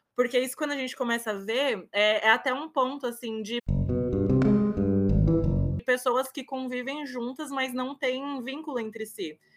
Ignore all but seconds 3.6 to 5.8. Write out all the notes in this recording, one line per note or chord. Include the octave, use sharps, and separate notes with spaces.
F#1
B2
G2
C3
G#3
G2
G#1
E3
F#1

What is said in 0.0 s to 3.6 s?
Porque isso, quando a gente começa a ver, é, é até um ponto assim de